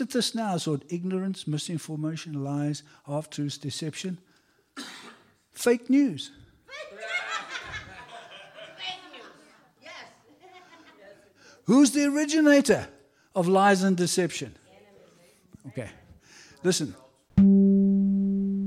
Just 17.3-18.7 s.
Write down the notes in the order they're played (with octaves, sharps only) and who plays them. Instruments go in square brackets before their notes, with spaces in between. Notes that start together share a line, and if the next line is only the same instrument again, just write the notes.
[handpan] G3